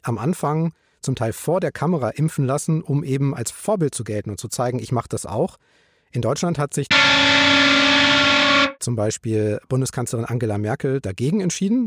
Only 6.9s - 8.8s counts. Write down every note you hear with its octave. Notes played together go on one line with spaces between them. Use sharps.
C#4 D4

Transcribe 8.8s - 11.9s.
zum Beispiel Bundeskanzlerin Angela Merkel dagegen entschieden,